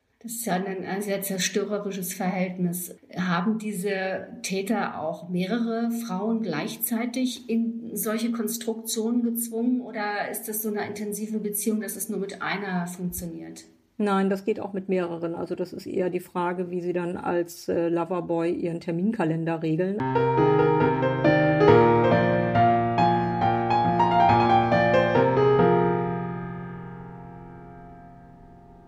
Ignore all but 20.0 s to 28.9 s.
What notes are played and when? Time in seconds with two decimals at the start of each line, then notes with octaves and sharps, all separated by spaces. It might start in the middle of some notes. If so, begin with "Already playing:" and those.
Already playing: C3
20.15 A#4
20.37 D#3 G#4
20.59 A#4
20.80 C3 A#4
21.02 C5
21.24 D#3 D5
21.60 G#4
21.68 A#2 A#4
22.04 C5
22.11 F3 D5
22.55 A#2 F5
22.98 F3 G#5
23.41 A#2 G5
23.70 G#5
23.85 F3
23.99 A#5
24.11 F5
24.20 G5
24.29 A#2 G#5
24.40 G#5
24.49 G5
24.72 F3 D5
24.94 C5
25.15 C3 A#4
25.37 G#4
25.59 F3 A#4